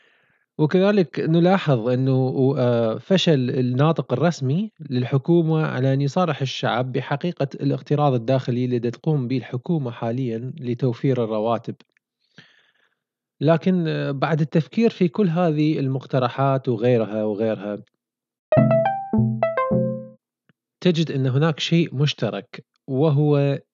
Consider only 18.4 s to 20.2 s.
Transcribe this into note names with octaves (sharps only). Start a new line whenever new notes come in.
D#5
C3 D#3 A3 E5
E5
G5
B2 A3
E5
C5
C3 F#3 A3